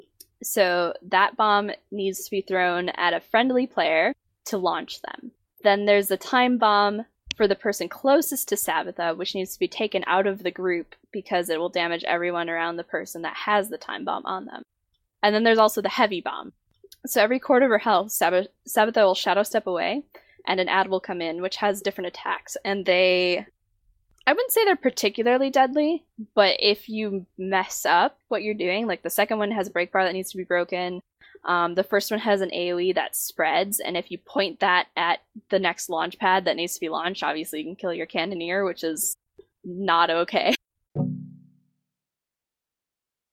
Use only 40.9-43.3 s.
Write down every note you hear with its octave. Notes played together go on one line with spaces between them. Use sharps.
A#2 D3 D#3 F#3 B3